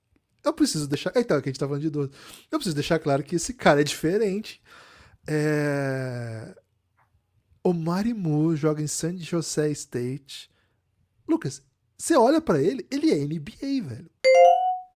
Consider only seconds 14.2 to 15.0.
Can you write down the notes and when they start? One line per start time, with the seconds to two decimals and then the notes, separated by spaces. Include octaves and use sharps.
14.24 C5
14.35 F5
14.45 F#5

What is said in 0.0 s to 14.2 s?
Eu preciso deixar. Então, que a gente tá falando de idoso. Eu preciso deixar claro que esse cara é diferente. É... O Mario Moore joga em San Jose State. Lucas, você olha para ele, ele é NBA, velho.